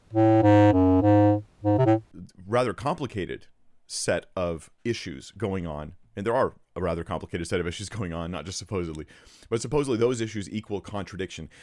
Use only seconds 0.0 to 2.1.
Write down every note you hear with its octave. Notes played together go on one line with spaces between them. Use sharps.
A2
G#2
F#2
G#2
G#2
C3
A2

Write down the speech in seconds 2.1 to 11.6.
rather complicated set of issues going on, and there are a rather complicated set of issues going on, not just supposedly, but supposedly those issues equal contradiction.